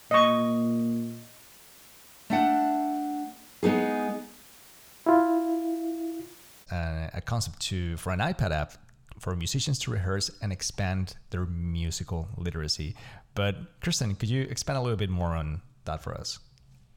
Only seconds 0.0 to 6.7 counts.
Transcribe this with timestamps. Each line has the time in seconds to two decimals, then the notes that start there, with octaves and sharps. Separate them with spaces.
0.11 A#2 D#5 C#6
2.30 A3 D4 F#5
3.63 G#3 B3 D#4 G#4
5.06 E4 F4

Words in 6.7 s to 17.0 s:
uh, a concept to for an iPad app for musicians to rehearse and expand their musical literacy. But Kirsten, could you expand a little bit more on that for us?